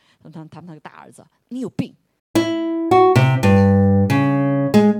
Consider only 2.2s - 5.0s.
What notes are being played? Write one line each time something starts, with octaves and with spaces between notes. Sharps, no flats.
E4
F#4
C3
G2
C#3
G#3